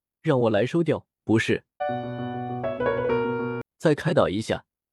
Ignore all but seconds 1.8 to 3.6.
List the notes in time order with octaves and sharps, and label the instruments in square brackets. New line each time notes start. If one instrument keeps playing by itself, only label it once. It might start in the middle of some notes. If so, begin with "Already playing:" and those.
Already playing: [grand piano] D5 F#5
B2
B2
B2
B2
B2
B2 C#5 E5
B2 B4
A#4 C#5
B2 B4
B4
B2 A#4
B2
B2